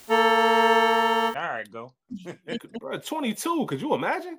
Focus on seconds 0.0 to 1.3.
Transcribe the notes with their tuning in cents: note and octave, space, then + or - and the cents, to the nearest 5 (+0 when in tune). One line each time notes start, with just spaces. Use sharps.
A#3 -30 A4 +10 A#5 +0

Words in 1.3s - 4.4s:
hour ago. bro, 22. Could you imagine?